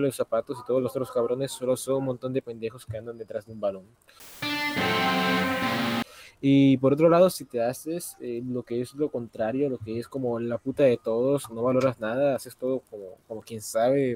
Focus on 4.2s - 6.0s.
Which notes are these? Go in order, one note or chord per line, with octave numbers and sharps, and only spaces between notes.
D4
F#2 C4 A4
A#2 C#3